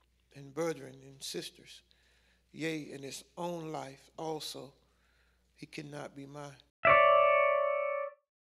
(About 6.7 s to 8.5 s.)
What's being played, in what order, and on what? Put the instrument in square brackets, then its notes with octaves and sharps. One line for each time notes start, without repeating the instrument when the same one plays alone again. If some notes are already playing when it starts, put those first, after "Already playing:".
[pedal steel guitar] C#5 D5 E5